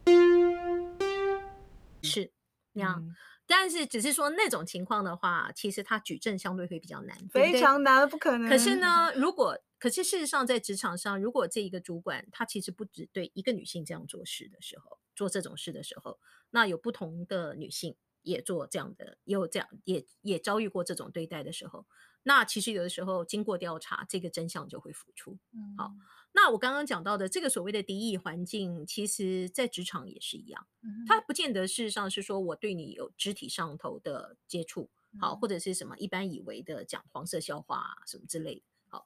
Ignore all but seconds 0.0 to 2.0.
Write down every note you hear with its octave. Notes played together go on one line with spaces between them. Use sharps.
F4
G4